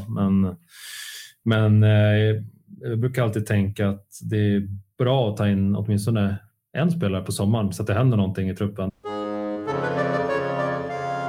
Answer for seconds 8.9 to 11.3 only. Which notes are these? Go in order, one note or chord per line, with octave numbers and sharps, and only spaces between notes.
G#2 G#4
F2 C#3 A4
B4
D5
D5
F2 C#3 C#5
D5
F2 C#3 F5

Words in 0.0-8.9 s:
Men, men eh, jag brukar alltid tänka att det är bra att ta in åtminstone en spelare på sommaren så att det händer någonting i truppen.